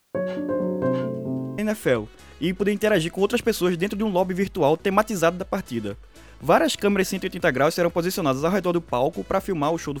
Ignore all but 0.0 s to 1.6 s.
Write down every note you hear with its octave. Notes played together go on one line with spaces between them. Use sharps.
F#3 C#5
D4
C5
F#3
C3 C5
A3
C3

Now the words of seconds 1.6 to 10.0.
NFL e poder interagir com outras pessoas dentro de um lobby virtual tematizado da partida. várias câmeras 180 graus serão posicionadas ao redor do palco para filmar o show do